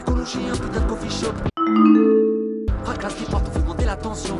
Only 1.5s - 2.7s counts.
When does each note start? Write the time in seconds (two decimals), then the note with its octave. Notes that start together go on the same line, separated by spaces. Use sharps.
1.57 E4
1.67 A3
1.76 D#4
1.86 C#4
1.95 A4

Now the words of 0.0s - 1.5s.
un putain de coffee shop.